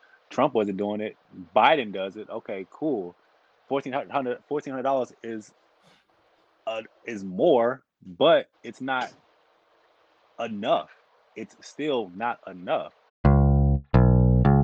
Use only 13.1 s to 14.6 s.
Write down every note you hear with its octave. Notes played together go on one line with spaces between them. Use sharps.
C#2
B1
C#2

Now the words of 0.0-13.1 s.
Trump wasn't doing it. Biden does it. Okay, cool. $1,400, is uh, is more, but it's not enough. It's still not enough.